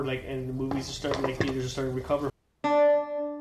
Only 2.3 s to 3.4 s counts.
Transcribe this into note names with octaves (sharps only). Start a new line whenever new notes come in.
D4